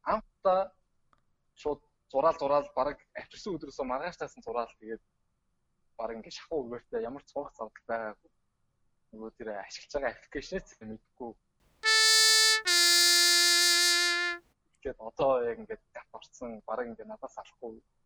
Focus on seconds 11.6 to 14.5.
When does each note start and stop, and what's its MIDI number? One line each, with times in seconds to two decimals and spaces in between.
11.86 12.57 69
12.67 14.34 65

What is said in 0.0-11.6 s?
анхдаа шууд зураал зураал баг авчирсан өдрөөсөө маргааш таасан зураал тэгээд баг ингээд шахуу өгөөртэй ямар цурах зардал байгаагүй. Нөгөө тэр ашиглаж байгаа аппликейшнээс мэдгүй.